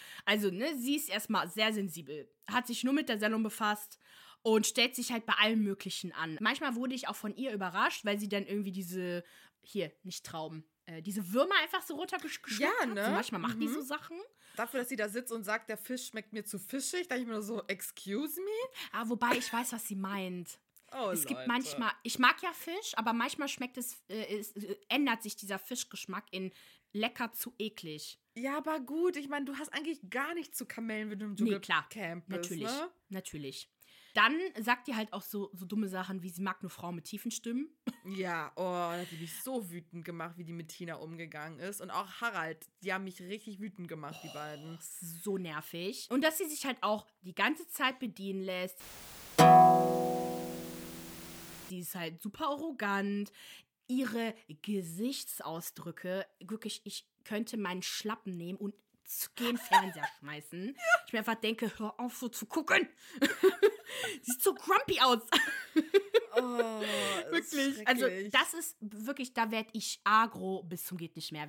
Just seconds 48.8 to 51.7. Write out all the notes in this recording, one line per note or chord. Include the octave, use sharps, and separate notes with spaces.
E3 F#3 B3 E4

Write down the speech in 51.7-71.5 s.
Die ist halt super arrogant. Ihre Gesichtsausdrücke, wirklich, ich könnte meinen Schlappen nehmen und den Fernseher schmeißen. Ich mir einfach denke, hör auf so zu gucken. Sie sieht so grumpy aus. Oh, Wirklich. Also das ist wirklich, da werd ich agro bis zum geht nicht mehr.